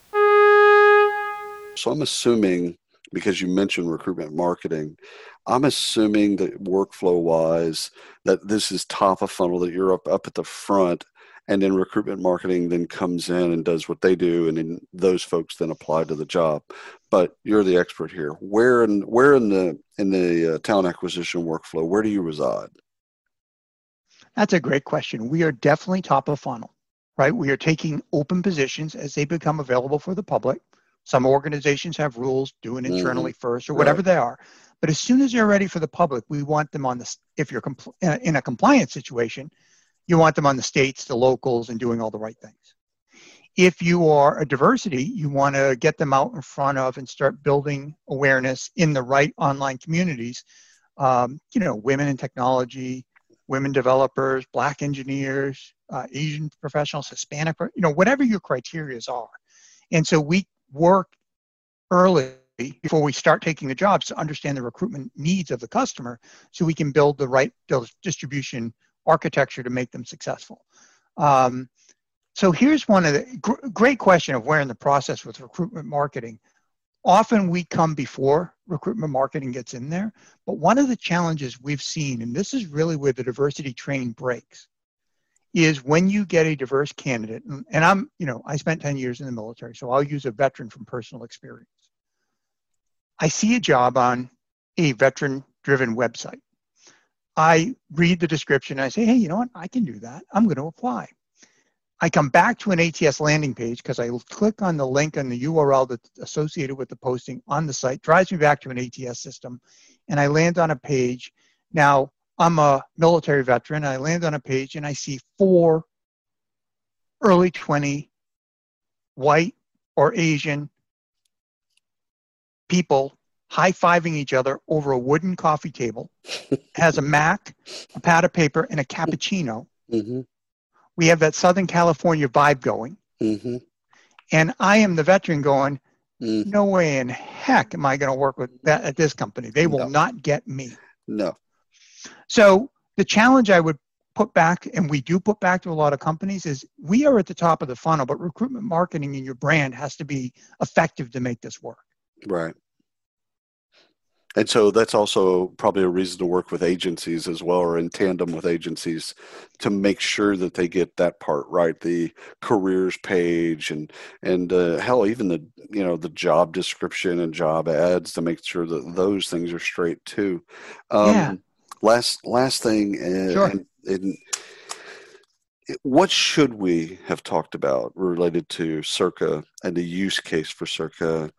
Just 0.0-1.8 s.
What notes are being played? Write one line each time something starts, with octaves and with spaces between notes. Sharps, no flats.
G#4